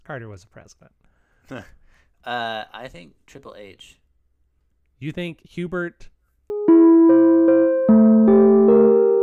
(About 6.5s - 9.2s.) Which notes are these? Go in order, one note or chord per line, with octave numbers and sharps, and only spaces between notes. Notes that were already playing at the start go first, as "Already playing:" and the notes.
Already playing: G#4
E4
C5
C5
A3
G4
A#4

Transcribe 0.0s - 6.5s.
Carter was a president. uh, I think Triple H. You think Hubert